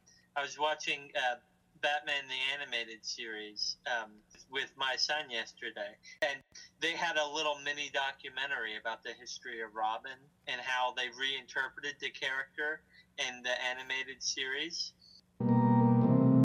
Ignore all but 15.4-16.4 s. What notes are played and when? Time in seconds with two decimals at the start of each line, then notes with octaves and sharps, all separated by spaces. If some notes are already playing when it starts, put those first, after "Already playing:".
Already playing: B2 G3 A#3
15.49 A#4
16.01 C3 E3 A3 C4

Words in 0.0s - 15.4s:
I was watching uh, Batman the Animated Series um, with my son yesterday, and they had a little mini documentary about the history of Robin and how they reinterpreted the character in the animated series.